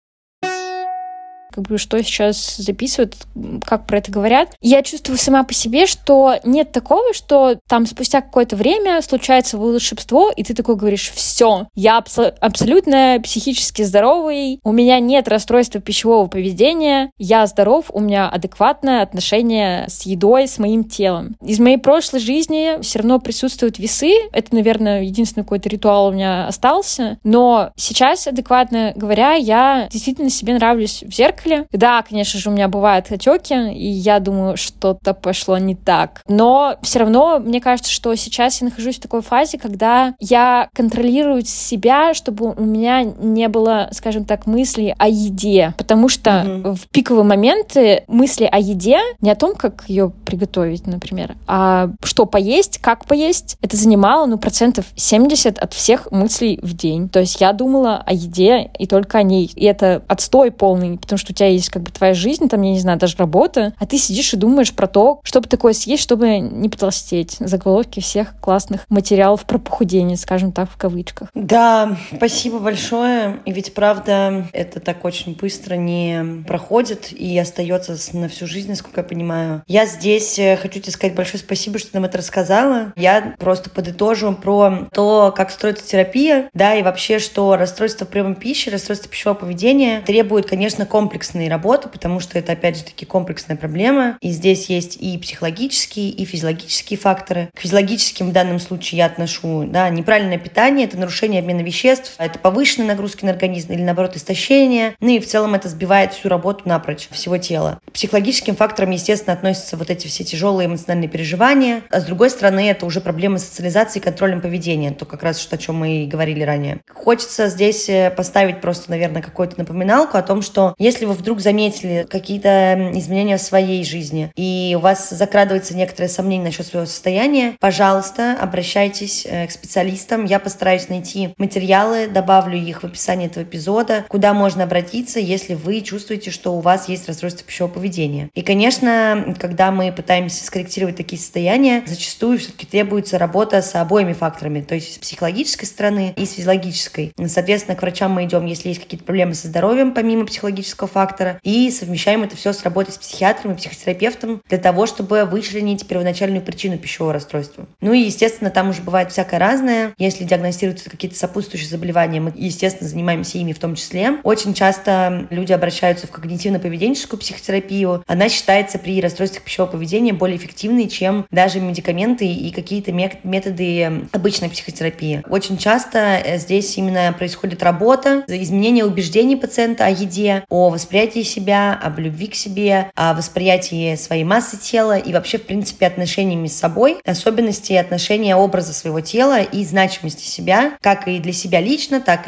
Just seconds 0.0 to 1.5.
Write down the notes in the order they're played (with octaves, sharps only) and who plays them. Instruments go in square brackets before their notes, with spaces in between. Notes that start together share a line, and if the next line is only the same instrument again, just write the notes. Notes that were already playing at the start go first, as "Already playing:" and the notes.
[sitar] F#4